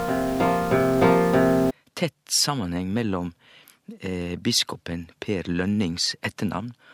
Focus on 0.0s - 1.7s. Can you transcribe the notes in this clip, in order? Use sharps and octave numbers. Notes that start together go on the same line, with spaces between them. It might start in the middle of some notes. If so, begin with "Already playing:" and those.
Already playing: F3 A#3 F4
C3
F3 A#3 F4
C3
F3 A#3 F4
C3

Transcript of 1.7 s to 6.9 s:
tett sammenheng mellom eh, biskopen Per Lønnings etternavn